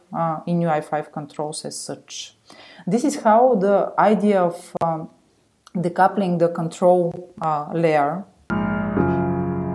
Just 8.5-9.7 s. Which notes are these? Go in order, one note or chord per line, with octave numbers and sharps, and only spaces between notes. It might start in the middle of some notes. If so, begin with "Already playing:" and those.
Already playing: A#1 G#2 F3 F6
F#2 C#3 F3